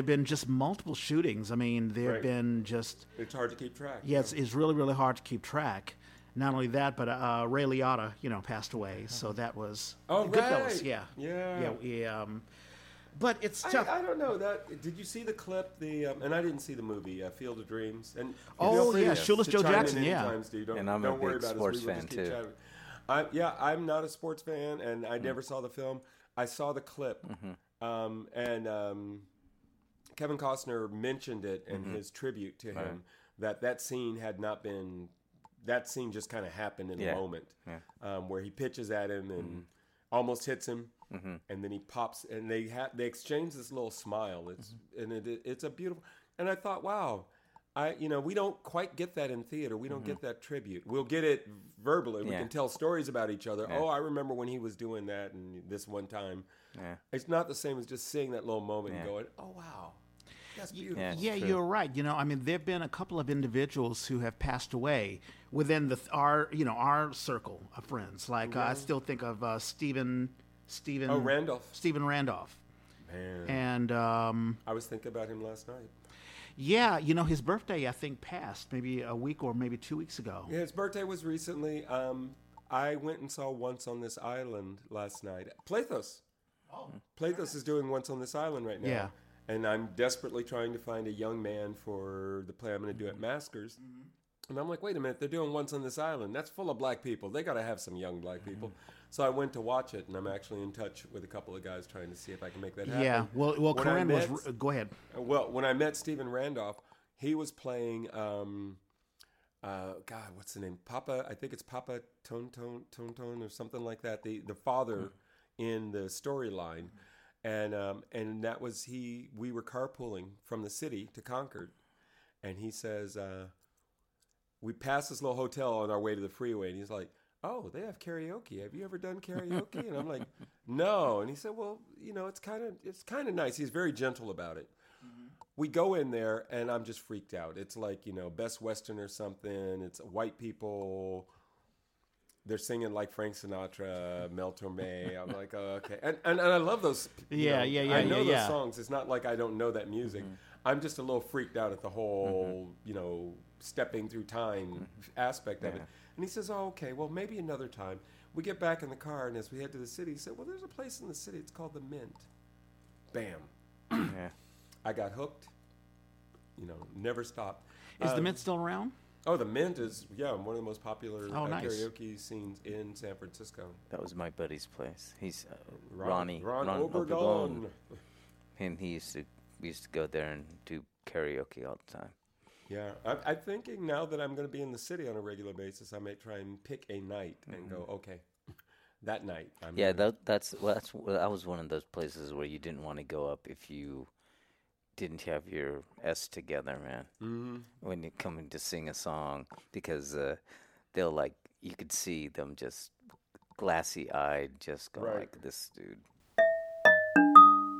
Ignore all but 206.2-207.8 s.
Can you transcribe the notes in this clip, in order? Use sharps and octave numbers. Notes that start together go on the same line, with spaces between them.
E5
D#5
D4
D#6